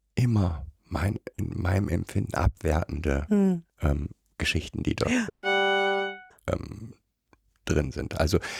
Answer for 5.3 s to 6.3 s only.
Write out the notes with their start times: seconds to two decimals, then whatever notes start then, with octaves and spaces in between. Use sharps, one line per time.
5.45 G3 F#5